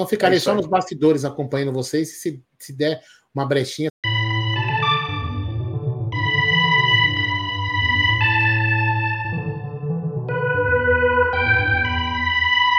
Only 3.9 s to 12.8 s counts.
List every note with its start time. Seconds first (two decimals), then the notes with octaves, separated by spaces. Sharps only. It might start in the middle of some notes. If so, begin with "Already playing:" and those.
4.04 A2 B5
4.30 B5
4.56 B2 A5
4.68 D3 A5
4.82 D3 D6
5.08 G2
5.21 E2
5.34 G2
5.48 A2
5.60 B2
5.73 D3
5.86 B2
6.00 A2
6.12 G2 B5
6.25 D3
6.38 D3
6.52 E3
6.64 D3
6.77 B2
6.91 A2
7.03 G2
7.17 B5
7.68 G2
7.81 E2
7.95 G2
8.08 A2
8.21 A5
9.25 A2
9.32 E3
9.37 D3
9.64 D3
9.77 D3
9.89 E3
10.03 D3
10.16 B2
10.29 D3 B4
10.54 G2
10.68 E2
11.33 E2 G5
11.46 A2
11.58 G2 G5
11.72 E2
11.85 B5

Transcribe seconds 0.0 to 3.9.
eu ficarei É só aí. nos bastidores acompanhando vocês. Se, se der uma brechinha,